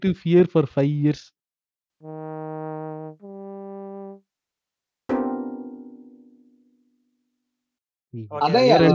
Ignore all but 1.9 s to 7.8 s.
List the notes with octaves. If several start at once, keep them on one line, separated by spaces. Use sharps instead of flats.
D#3
G3
B3 C4 D4 F4 G4 A#4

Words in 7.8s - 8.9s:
அதான் ரெண்டு யாரு,